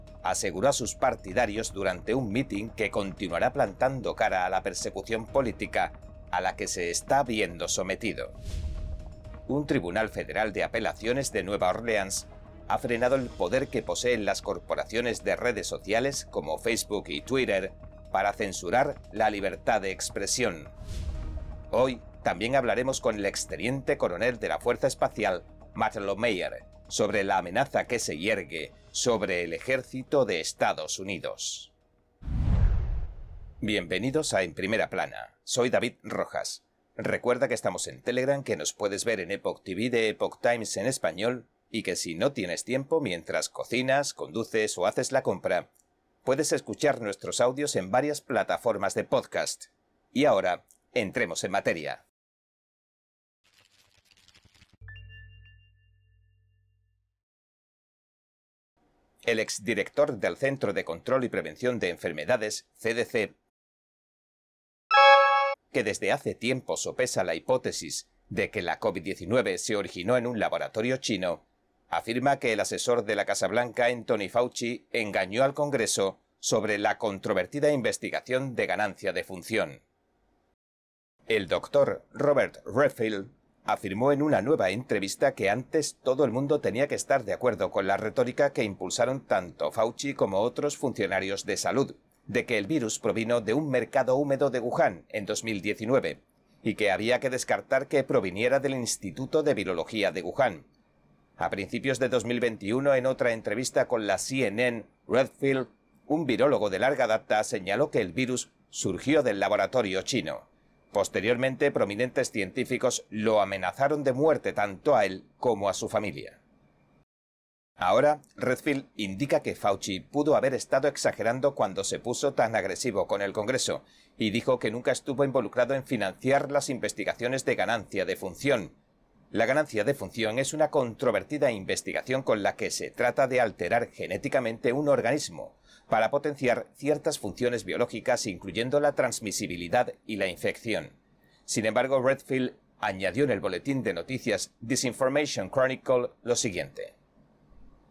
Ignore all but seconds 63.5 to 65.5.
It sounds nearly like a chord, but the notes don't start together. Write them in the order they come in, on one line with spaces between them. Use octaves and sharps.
E6 G#5 C#5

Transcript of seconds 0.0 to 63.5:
aseguró a sus partidarios durante un mitin que continuará plantando cara a la persecución política a la que se está viendo sometido. Un tribunal federal de apelaciones de Nueva Orleans ha frenado el poder que poseen las corporaciones de redes sociales como Facebook y Twitter para censurar la libertad de expresión. Hoy, también hablaremos con el exteniente coronel de la Fuerza Espacial, Matt Lomeyer, sobre la amenaza que se hiergue sobre el ejército de Estados Unidos. Bienvenidos a En Primera Plana. Soy David Rojas. Recuerda que estamos en Telegram, que nos puedes ver en Epoch TV de Epoch Times en español y que si no tienes tiempo mientras cocinas, conduces o haces la compra, puedes escuchar nuestros audios en varias plataformas de podcast. Y ahora, entremos en materia. El exdirector del Centro de Control y Prevención de Enfermedades, CDC,